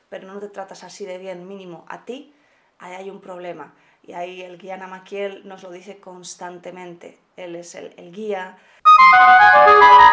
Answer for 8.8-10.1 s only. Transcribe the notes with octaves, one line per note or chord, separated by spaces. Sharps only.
D#6
C6
F#5
F#5
G#5
D5
G#4
B5
A#5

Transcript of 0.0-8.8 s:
pero no te tratas así de bien mínimo a ti, ahí hay un problema. Y ahí el guía Namaquiel nos lo dice constantemente. Él es el, el guía.